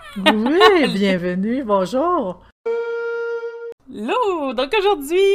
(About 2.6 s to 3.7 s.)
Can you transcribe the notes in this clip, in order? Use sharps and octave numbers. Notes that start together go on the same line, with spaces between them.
A#4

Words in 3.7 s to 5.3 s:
Hello! Donc aujourd'hui,